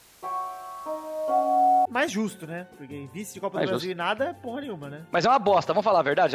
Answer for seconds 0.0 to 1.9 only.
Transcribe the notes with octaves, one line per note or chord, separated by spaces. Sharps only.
C#5 E5 G5 C#6
D#4
C#4 F5 F#5